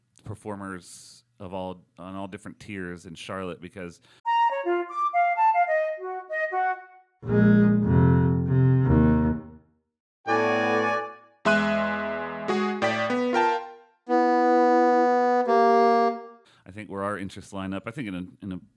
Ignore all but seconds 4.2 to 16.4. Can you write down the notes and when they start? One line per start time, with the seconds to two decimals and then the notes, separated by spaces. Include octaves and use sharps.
4.26 A#5
4.52 C#5
4.65 F4
4.89 D6
5.13 F5
5.36 A5
5.55 F5
5.67 D#5
5.99 F#4
6.29 D#5
6.52 F#4
7.24 A#1 G#3
7.83 F2 C3
8.47 C3
8.85 D#2
10.28 A2 B3 F#4 A4 D5 G#5
11.45 E2 G#3 E5 C6 F#6 D#7
12.48 G#3 F#4 G#4
12.82 A2 D5 G5 B6
13.10 B3
13.33 F4 A#4 G5 A5
14.09 B3 E4
15.47 A#3 G4